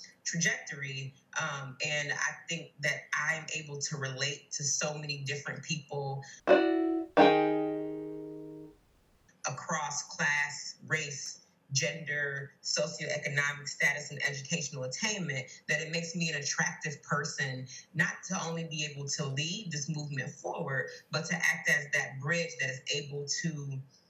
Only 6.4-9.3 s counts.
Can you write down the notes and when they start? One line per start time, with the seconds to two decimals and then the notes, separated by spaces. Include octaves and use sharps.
6.47 E4 F#4 D5
7.17 D#3 D#4 G4 G#4 G5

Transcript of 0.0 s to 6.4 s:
trajectory. Um, and I think that I'm able to relate to so many different people